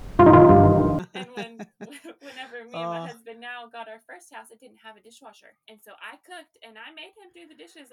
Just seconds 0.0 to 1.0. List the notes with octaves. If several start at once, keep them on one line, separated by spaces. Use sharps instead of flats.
G2 F4
D#4
D#3 F4
G2
D#3
D#3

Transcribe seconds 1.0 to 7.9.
And when, whenever me and Oh. my husband now got our first house, it didn't have a dishwasher, and so I cooked and I made him do the dishes.